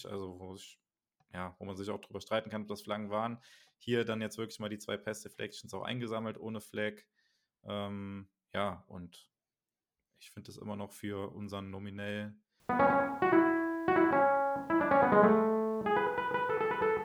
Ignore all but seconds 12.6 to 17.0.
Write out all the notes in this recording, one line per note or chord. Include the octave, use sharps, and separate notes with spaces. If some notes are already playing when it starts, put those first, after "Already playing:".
B3
C#4
C#4
F#4
E4
F#4
E4
C#4
E4
D4
C#4
B3
G#3
A3
G#4
B4
B4
B4
A4
A4
B4
A4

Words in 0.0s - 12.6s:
Also, wo ich ja, wo man sich auch drüber streiten kann, ob das Flaggen waren. Hier dann jetzt wirklich mal die zwei Pass Deflections auch eingesammelt ohne Flag. Ähm, ja, und ich finde das immer noch für unseren nominell